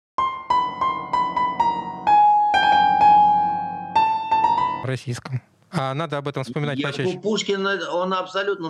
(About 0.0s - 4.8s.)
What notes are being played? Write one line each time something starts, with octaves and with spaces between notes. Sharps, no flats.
C6
B5
C6
B5
B5
A#5
G#5
G5
G#5
G5
G#5
A5
A5
A#5
B5